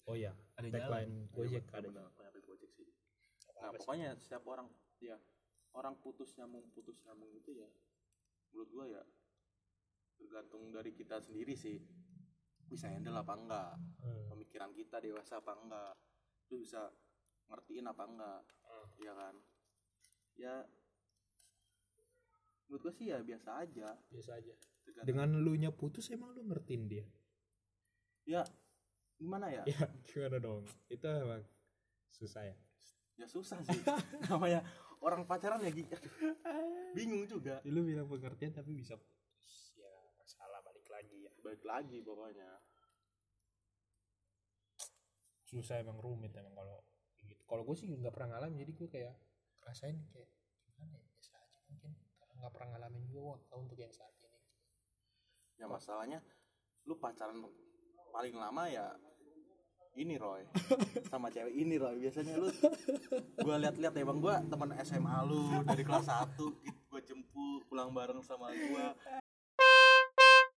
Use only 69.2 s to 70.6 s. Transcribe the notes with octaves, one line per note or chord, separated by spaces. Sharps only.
C5
C5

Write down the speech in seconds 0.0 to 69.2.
Oh iya Ada gojek Iya, ada. benar, banyak yang Gojek sih. Nah pokoknya setiap orang ya orang putus nyambung putus nyambung itu ya menurut gua ya tergantung dari kita sendiri sih. Bisa handle apa enggak? Hmm. pemikiran kita dewasa apa enggak? Lu bisa ngertiin apa enggak? Hmm. ya kan? Ya menurut gua sih ya biasa aja. Biasa aja. Tergantung- dengan lu nya putus emang lu ngertiin dia? Ya gimana ya? Ya gimana dong? Itu emang susah ya ya susah sih. Namanya orang pacaran ya Gi. Aduh, bingung juga. Lu bilang pengertian tapi bisa putus. Ya masalah balik lagi ya. Balik lagi pokoknya. Susah emang rumit emang kalau gitu. Kalau gue sih nggak pernah ngalamin jadi gue kayak rasain kayak gimana ya biasa aja mungkin. Karena nggak pernah ngalamin gue gua nggak tahu untuk yang saat ini. Ya masalahnya lu pacaran paling lama ya ini Roy. Sama cewek ini Roy. Biasanya lu gua lihat-lihat ya bang. Gua teman SMA lu dari kelas 1 gitu gua jemput pulang bareng sama gua.